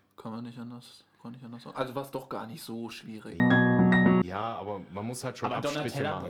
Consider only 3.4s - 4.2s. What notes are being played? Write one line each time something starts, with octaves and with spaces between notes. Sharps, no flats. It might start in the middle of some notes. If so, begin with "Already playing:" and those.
Already playing: B2 F#3 A#6
B2 G#6
F#3
A#6
F#3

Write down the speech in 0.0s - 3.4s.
kann man nicht anders. Kann nicht anders sagen. Also war es doch gar nicht so schwierig.